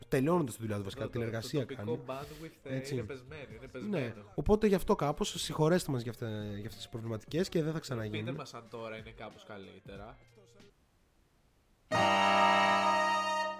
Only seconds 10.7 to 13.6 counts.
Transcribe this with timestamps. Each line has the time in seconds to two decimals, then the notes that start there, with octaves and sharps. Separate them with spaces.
11.92 G2 E4 D#5 A#5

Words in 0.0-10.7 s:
Τελειώνοντας τη δουλειά του, βασικά, Το- την το- εργασία το κάνει. τοπικό bandwidth ε, Έτσι. είναι πεσμένο. Είναι Ναι, πεσμένο. οπότε γι' αυτό κάπως συγχωρέστε μας για, αυτά, για αυτές τις προβληματικές και δεν θα Πείτε ξαναγίνουν. μας αν τώρα είναι κάπως καλύτερα.